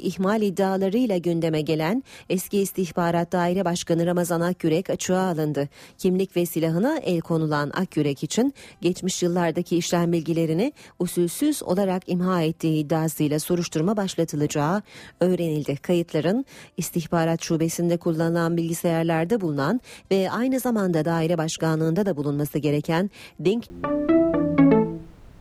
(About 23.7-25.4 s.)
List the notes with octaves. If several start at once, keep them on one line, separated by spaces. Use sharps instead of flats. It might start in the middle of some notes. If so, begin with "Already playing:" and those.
Already playing: F2
D3 D4 D5
F2 E4 E5
E3 D4 D5
E3 C#4 C#5
A3 A4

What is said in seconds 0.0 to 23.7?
ihmal iddialarıyla gündeme gelen eski istihbarat daire başkanı Ramazan Akyürek açığa alındı. Kimlik ve silahına el konulan Akyürek için geçmiş yıllardaki işlem bilgilerini usulsüz olarak imha ettiği iddiasıyla soruşturma başlatılacağı öğrenildi. Kayıtların istihbarat şubesinde kullanılan bilgisayarlarda bulunan ve aynı zamanda daire başkanlığında da bulunması gereken Dink